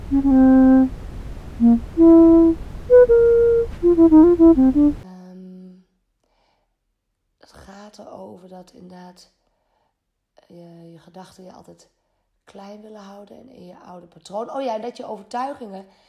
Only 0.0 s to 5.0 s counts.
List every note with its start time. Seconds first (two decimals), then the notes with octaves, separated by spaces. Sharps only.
0.11 C#4
0.23 C#4
0.31 C4
1.60 A#3
1.97 E4
2.90 B4
3.09 A#4
3.83 F4
3.96 E4
4.10 D#4
4.23 F4
4.38 E4
4.56 C4
4.74 D4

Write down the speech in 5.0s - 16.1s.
het gaat erover dat inderdaad je, je gedachten je altijd klein willen houden en in je oude patroon. Oh ja, en dat je overtuigingen